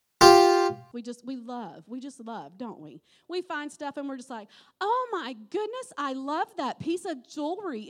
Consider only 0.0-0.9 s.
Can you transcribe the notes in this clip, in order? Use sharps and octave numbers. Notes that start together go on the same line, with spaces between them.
F4 G4